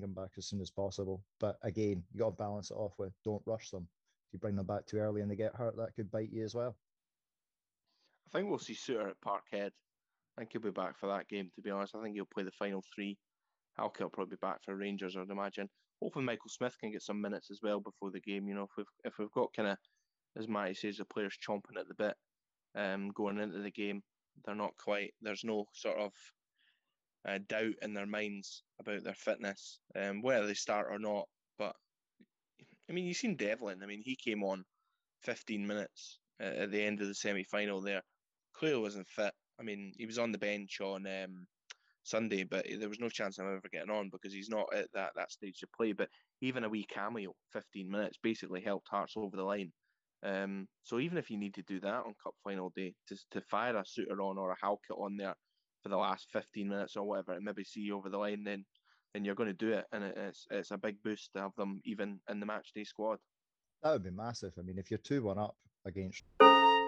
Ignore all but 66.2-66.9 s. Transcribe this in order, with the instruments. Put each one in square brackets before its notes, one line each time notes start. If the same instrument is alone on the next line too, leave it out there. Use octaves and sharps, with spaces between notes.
[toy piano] C#4 A4 C5 [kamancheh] A#5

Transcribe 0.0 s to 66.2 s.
come back as soon as possible. But again, you got to balance it off with don't rush them. If you bring them back too early and they get hurt, that could bite you as well. I think we'll see Souttar at Parkhead. I think he'll be back for that game, to be honest. I think he'll play the final three. Halkett will probably be back for Rangers, I'd imagine hopefully Michael Smith can get some minutes as well before the game. You know, if we've if we've got kind of as Matty says, the players chomping at the bit um, going into the game, they're not quite. There's no sort of uh, doubt in their minds about their fitness, um, whether they start or not. But I mean, you've seen Devlin. I mean, he came on 15 minutes uh, at the end of the semi final there. Clearly wasn't fit. I mean, he was on the bench on um, Sunday, but there was no chance of him ever getting on because he's not at that, that stage to play. But even a wee cameo, 15 minutes, basically helped Hearts over the line. Um, so even if you need to do that on Cup final day, to, to fire a Souttar on or a Halkett on there for the last 15 minutes or whatever, and maybe see you over the line, then then you're going to do it, and it's it's a big boost to have them even in the match day squad. That would be massive. I mean, if you're 2 1 up against